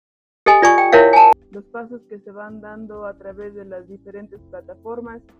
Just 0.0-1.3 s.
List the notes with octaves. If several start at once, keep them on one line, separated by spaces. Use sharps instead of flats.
G4 A4 D#5 G#5
F4 D5 G#5 C#6
G5
E4 A#4 C#5 E5 F5
G#5 A5